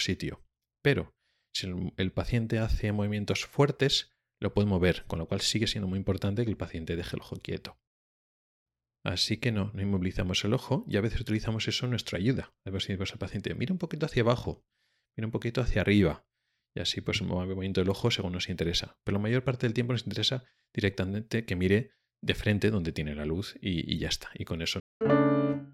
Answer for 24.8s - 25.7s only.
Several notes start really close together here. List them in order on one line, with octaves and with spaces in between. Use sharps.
A3 C#3 D4